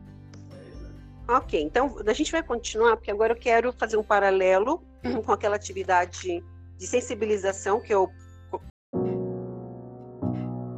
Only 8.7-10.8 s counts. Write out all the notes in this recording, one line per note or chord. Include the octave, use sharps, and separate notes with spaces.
C#2 B2 F#3 A#3 C#4
B1 B2 F#3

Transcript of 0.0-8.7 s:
Ok, então a gente vai continuar, porque agora eu quero fazer um paralelo com aquela atividade de sensibilização que eu